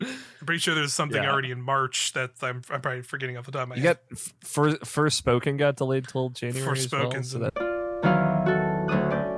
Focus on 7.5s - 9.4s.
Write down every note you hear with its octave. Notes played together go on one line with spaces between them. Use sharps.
F4 D5
E2 D#3 E3 F#3 E4 F5
F#4 A4
D2 F#3 D4 D#6 F#6
C#4 D5 G6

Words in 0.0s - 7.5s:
I'm pretty sure there's something yeah. already in March that I'm, I'm, probably forgetting off the top of my you head. got Forspoken got delayed till January. Forspoken's well, so in